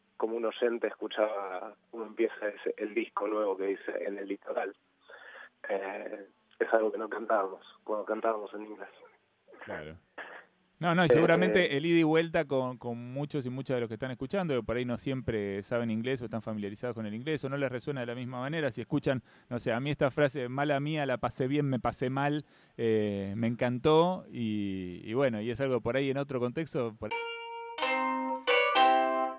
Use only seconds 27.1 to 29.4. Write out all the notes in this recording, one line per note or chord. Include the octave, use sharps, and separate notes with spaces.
A#4
C4 D#4
B4 C#5 D5
C4 E4 G4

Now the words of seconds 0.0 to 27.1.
como un oyente, escuchaba cómo empieza ese, el disco nuevo que dice En el litoral. Eh, es algo que no cantábamos cuando cantábamos en inglés. Claro. No, no, y seguramente el ida y vuelta con, con, muchos y muchas de los que están escuchando, que por ahí no siempre saben inglés o están familiarizados con el inglés o no les resuena de la misma manera. Si escuchan, no sé, a mí esta frase, mala mía, la pasé bien, me pasé mal, eh, me encantó y, y, bueno, y es algo por ahí en otro contexto, por